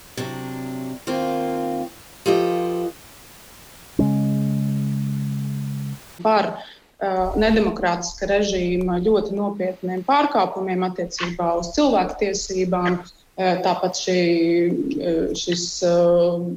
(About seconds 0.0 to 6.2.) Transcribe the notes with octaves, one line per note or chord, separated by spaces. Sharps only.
C3 F#3 D4
D#3 A#3 C4 F4
F3 F4 G4 A4 B4 D#5
C#3 G#3 C#4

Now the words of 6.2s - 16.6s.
par nedemokrātiska režīma ļoti nopietniem pārkāpumiem attiecībā uz cilvēktiesībām, Eh, tāpat šī, šis uh,